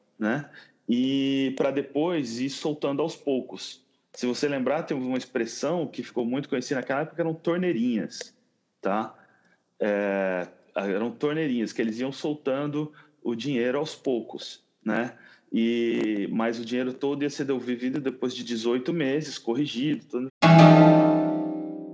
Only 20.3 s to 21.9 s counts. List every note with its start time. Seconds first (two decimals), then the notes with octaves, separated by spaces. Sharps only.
20.42 E3 G3 C#4
20.58 F3 G3 D#4 A4